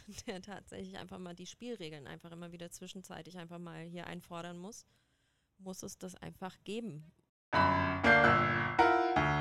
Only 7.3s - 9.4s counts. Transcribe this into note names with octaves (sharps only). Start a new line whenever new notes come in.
G1 F#2 B5
D2 A#3 D4 G6 C7
G1 A#2 E6 F#6
E4 F4 A#4 F#5
D2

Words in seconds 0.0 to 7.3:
der tatsächlich einfach mal die Spielregeln einfach immer wieder zwischenzeitig einfach mal hier einfordern muss, muss es das einfach geben.